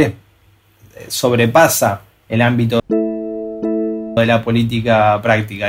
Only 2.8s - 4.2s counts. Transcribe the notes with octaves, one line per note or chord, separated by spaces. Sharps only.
A3 E4 A4 E5
A3 E4 A4 E5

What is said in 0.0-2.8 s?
eh, sobrepasa el ámbito